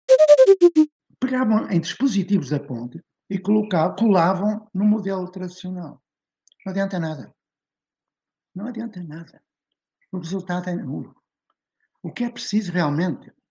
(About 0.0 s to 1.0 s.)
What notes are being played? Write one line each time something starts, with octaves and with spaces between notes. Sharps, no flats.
C5
D#5
D5
C5
G4
F4
D#4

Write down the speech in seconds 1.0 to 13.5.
pegavam em dispositivos da ponte e colocavam, colavam no modelo tradicional. Não adianta nada. Não adianta nada. O resultado é nulo. O que é preciso realmente,